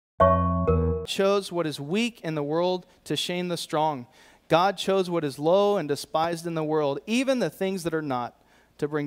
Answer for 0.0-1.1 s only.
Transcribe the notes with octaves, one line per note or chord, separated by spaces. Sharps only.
F2 C#5 E5 A5 C#6
E2 A#4